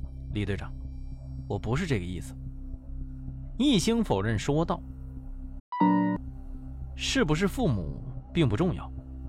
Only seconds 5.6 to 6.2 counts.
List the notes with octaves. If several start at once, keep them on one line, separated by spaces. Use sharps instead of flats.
B5
A#2 F#3 B3 D4 A#5